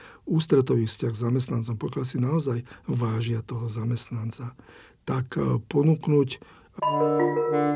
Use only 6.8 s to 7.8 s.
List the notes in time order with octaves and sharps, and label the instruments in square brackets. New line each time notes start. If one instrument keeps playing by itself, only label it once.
[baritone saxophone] D3 [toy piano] D#5 B5
[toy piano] A#4
F4
A#4
[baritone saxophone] D3